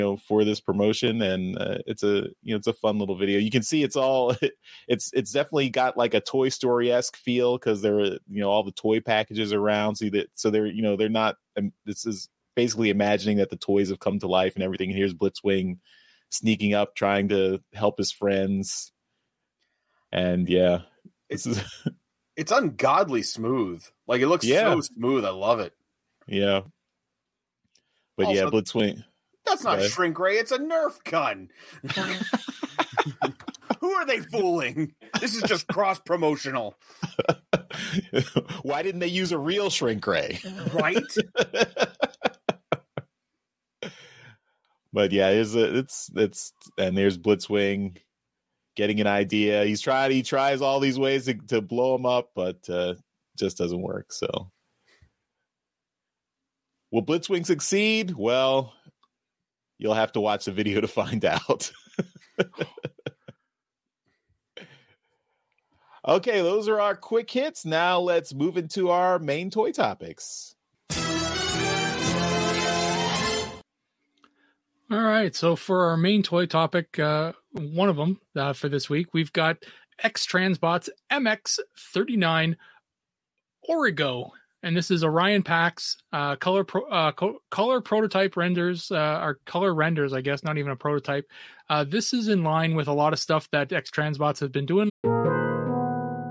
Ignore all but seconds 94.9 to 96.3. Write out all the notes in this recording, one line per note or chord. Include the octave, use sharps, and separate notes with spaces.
A#2 A#3 G#4 A#4
D#3 B4 C5
B3